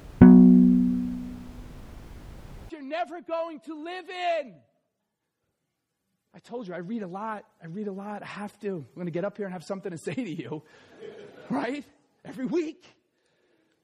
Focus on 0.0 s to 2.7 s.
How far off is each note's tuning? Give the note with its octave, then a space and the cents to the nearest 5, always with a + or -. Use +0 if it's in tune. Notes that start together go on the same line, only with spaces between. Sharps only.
F#3 +0 B3 +0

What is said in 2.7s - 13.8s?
you're never going to live in. I told you, I read a lot. I read a lot. I have to. I'm going to get up here and have something to say to you. Right? Every week.